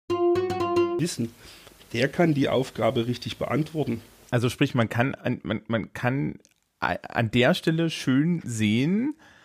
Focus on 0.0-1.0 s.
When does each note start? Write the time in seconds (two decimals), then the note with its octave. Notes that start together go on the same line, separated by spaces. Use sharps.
0.10 F4
0.35 F#4
0.50 F#4
0.60 F4
0.76 F4